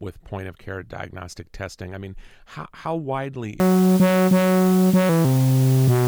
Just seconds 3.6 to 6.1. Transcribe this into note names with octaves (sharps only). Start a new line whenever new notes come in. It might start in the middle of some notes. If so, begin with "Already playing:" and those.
Already playing: F#3
F#3
F#3
F#3
E3
C3
B2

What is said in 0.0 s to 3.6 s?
with point of care diagnostic testing. I mean, how, how widely